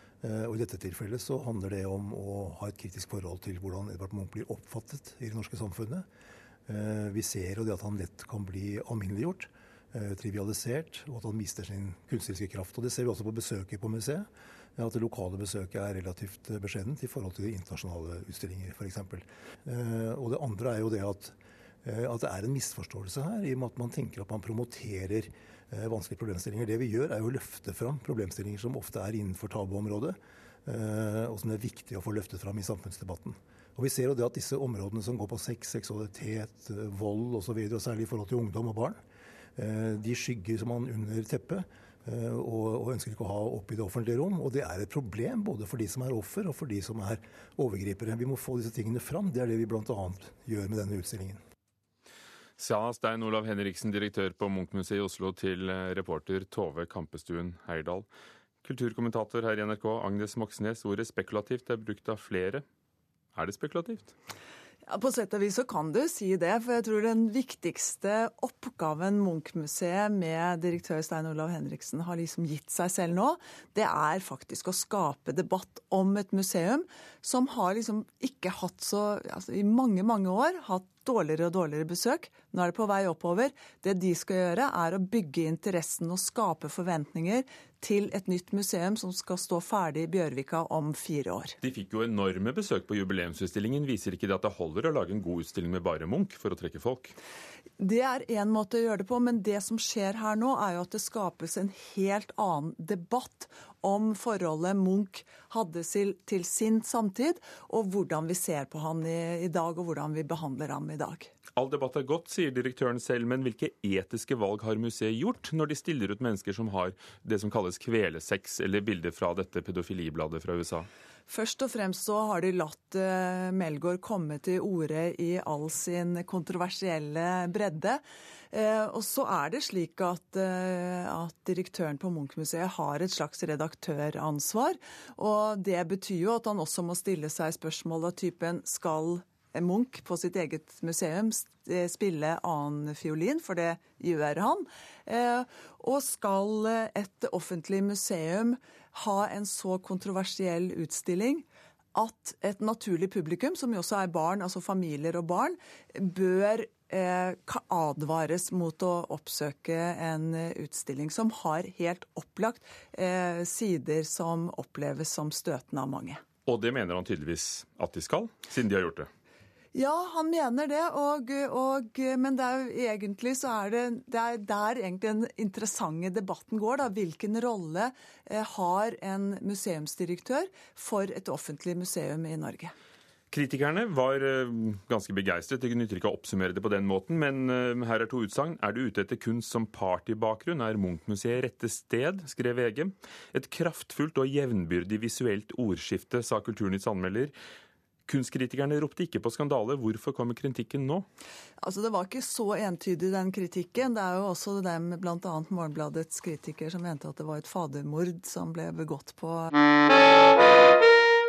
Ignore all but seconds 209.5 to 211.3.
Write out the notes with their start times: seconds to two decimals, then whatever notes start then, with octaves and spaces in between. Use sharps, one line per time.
209.52 D3
209.89 C#4 A4
210.38 F4 B4 D#5
210.82 A#4